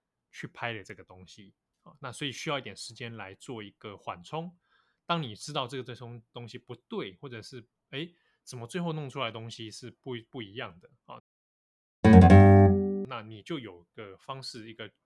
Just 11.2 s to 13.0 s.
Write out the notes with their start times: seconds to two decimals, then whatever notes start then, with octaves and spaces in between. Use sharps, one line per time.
12.04 A2
12.13 F#2
12.21 E2
12.30 G2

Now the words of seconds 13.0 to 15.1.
那你就有个方式，一个